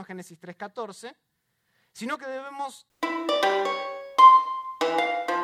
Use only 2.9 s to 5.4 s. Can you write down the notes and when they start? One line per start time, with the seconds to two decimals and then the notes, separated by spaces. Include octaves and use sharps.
3.03 E4
3.29 D5
3.43 G3
3.65 C#5
4.18 C6
4.81 E3
4.98 F5
5.28 F3